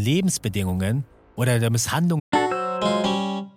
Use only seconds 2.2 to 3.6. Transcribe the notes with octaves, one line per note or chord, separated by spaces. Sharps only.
D4 F#4 A4
F#3 C5 E6
G#3 F4
G3 C#4